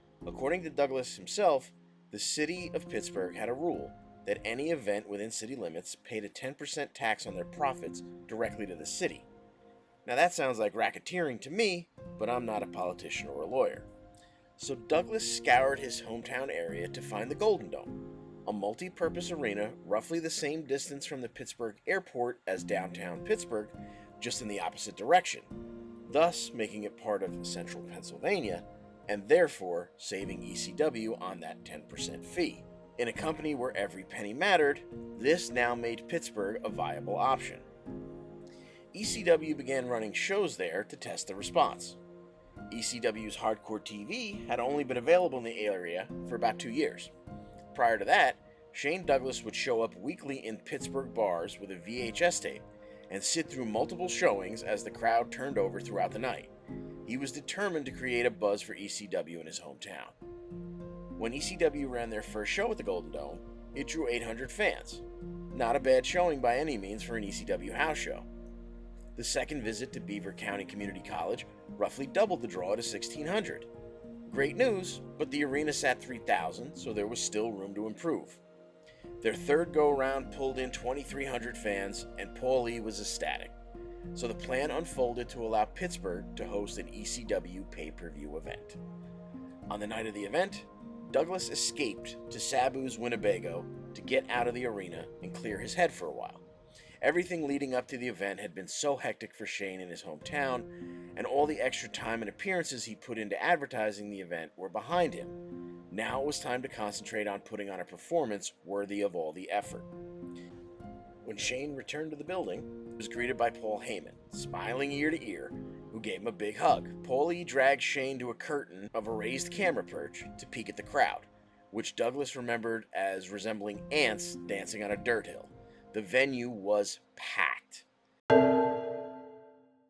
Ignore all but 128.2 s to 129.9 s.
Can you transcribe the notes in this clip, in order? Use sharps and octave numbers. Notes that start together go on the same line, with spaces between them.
C4 A4 A#4 D5 E5 A5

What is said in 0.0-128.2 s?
according to Douglas himself, the city of Pittsburgh had a rule that any event within city limits paid a 10% tax on their profits directly to the city. Now that sounds like racketeering to me, but I'm not a politician or a lawyer. So Douglas scoured his hometown area to find the Golden Dome, a multi purpose arena roughly the same distance from the Pittsburgh airport as downtown Pittsburgh, just in the opposite direction, thus making it part of central Pennsylvania, and therefore saving ECW on that 10% fee. In a company where every penny mattered, this now made Pittsburgh a viable option. ECW began running shows there to test the response. ECW's Hardcore TV had only been available in the area for about two years. Prior to that, Shane Douglas would show up weekly in Pittsburgh bars with a VHS tape and sit through multiple showings as the crowd turned over throughout the night. He was determined to create a buzz for ECW in his hometown. When ECW ran their first show at the Golden Dome, it drew 800 fans. Not a bad showing by any means for an ECW house show. The second visit to Beaver County Community College roughly doubled the draw to 1600. Great news, but the arena sat 3,000, so there was still room to improve. Their third go around pulled in 2,300 fans, and Paulie was ecstatic. So the plan unfolded to allow Pittsburgh to host an ECW pay per view event. On the night of the event, Douglas escaped to Sabu's Winnebago to get out of the arena and clear his head for a while. Everything leading up to the event had been so hectic for Shane in his hometown, and all the extra time and appearances he put into advertising the event were behind him. Now it was time to concentrate on putting on a performance worthy of all the effort. When Shane returned to the building, was greeted by Paul Heyman, smiling ear to ear, who gave him a big hug. Paulie dragged Shane to a curtain of a raised camera perch to peek at the crowd, which Douglas remembered as resembling ants dancing on a dirt hill. The venue was packed.